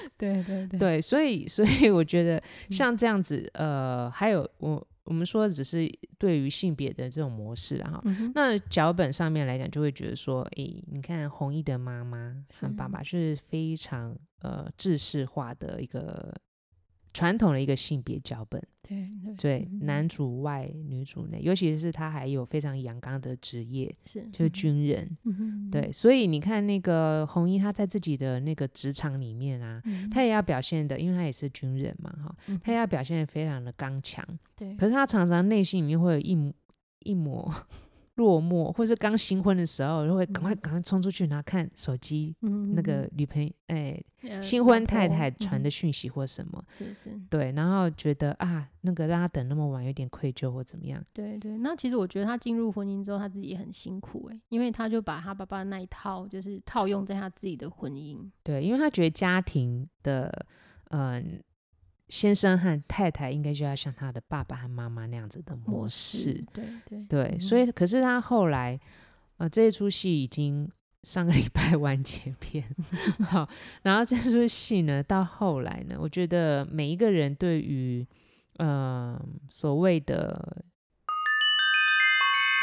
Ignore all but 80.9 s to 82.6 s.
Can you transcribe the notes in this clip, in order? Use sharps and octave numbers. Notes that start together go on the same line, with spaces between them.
D#6
A6
F#7
G6
D#7
G6
C7
C#6
C#7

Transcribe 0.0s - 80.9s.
对对对，对，所以所以我觉得像这样子，嗯、呃，还有我我们说的只是对于性别的这种模式啊，嗯、那脚本上面来讲，就会觉得说，诶、欸，你看弘毅的妈妈和爸爸是非常呃制式化的一个。传统的一个性别脚本，对对，对嗯、男主外女主内，尤其是他还有非常阳刚的职业，是就是军人、嗯，对，所以你看那个红衣他在自己的那个职场里面啊、嗯，他也要表现的，因为他也是军人嘛，哈、嗯，他也要表现的非常的刚强，对，可是他常常内心里面会有一一抹。落寞，或是刚新婚的时候，就会赶快赶快冲出去，然后看手机、嗯，那个女朋友哎、欸，新婚太太传的讯息或什么，是、嗯、是，对，然后觉得啊，那个让他等那么晚，有点愧疚或怎么样。对对，那其实我觉得他进入婚姻之后，他自己也很辛苦哎、欸，因为他就把他爸爸那一套，就是套用在他自己的婚姻。对，因为他觉得家庭的，嗯、呃。先生和太太应该就要像他的爸爸和妈妈那样子的模式，对对。对、嗯，所以可是他后来，呃，这一出戏已经上个礼拜完结篇，好，然后这出戏呢，到后来呢，我觉得每一个人对于，呃，所谓的